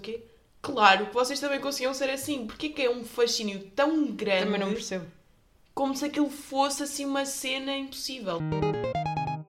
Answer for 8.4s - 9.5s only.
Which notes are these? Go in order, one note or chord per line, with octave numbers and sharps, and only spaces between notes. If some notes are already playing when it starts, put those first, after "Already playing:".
Already playing: D#3
G3 A#4
G#4
A#2 G#4
C5
D#3 F5
G#5
C3 G#5
G#5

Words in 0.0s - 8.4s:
quê. Claro que vocês também conseguiam ser assim. Porquê que é um fascínio tão grande Também não percebo. como se aquilo fosse assim uma cena impossível?